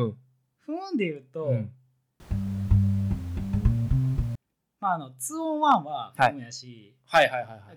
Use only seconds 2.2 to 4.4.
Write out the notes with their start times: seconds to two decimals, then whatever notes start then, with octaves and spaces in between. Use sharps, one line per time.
2.31 G2
2.70 G2
3.11 F2
3.37 G2
3.53 G#2
3.65 A#2
3.90 C3
4.18 A#2